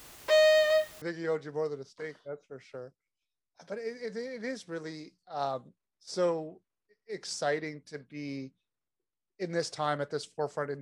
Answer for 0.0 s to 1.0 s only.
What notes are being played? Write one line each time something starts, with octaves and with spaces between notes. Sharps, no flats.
D#5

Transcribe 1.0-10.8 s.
think he owed you more than a steak, that's for sure. But it, it, it is really um, so exciting to be in this time at this forefront in